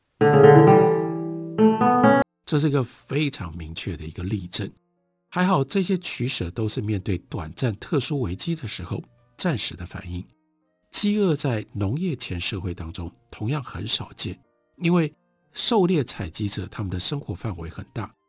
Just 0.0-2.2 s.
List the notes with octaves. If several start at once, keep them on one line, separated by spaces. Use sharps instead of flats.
D3
C#3
D3
E3
G3
A3
B3
C#4